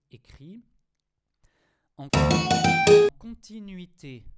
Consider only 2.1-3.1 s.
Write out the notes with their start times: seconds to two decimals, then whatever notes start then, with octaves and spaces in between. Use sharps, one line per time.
2.13 D2
2.31 F#4
2.50 F#5
2.64 G5
2.87 G#4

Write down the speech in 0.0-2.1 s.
écrit en